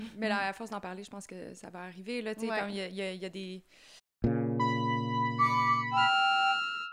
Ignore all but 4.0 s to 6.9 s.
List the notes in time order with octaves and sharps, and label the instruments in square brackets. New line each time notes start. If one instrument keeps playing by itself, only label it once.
[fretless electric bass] A#2 C#3
[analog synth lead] B5
[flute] D6 [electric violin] C#7
[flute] G5 [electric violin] E6 F6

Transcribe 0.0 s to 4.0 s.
Mais là, à force d'en parler, je pense que ça va arriver. Là, tu sais, Ouais. comme il y a, y a- y a des...